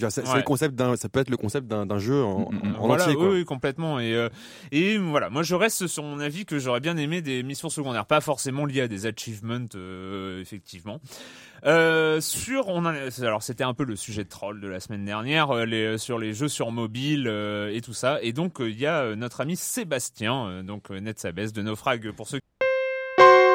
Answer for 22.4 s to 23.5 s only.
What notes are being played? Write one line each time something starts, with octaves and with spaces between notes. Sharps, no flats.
C5
F#4 C5 C6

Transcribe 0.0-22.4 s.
C'est le concept d'un, ça peut être le concept d'un jeu en, mm, mm, mm. voilà, entier. Quoi. Oui, complètement. Et euh, et voilà, moi je reste sur mon avis que j'aurais bien aimé des missions secondaires, pas forcément liées à des achievements, euh, effectivement. Euh, sur, on alors c'était un peu le sujet de troll de la semaine dernière, euh, les, sur les jeux sur mobile euh, et tout ça. Et donc il y a notre ami Sébastien, donc Net Sabès de Naufrag pour ceux